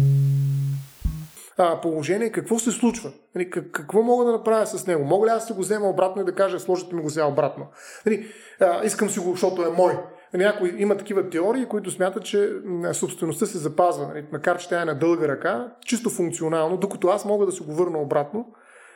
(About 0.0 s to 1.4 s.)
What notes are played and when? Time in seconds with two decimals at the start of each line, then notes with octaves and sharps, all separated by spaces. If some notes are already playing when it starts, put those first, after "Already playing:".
Already playing: C#3
1.05 D#3